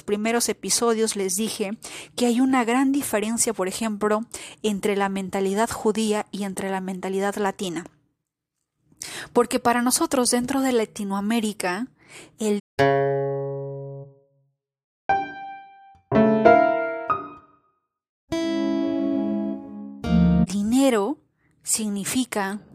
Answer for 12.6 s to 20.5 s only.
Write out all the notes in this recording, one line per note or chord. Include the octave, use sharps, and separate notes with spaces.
C#3
G5
C#3 A3
E4 A#4 F5
D#6
G#3 C#4 E4
D2 F3 A3 A#3 D#4